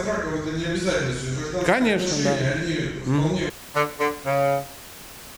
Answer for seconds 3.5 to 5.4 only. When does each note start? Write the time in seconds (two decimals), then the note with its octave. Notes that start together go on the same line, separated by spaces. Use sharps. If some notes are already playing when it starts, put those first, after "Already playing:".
3.74 D3
4.00 D3
4.25 C#3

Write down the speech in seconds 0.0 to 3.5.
браков это не обязательно. Конечно, отношения, Они вполне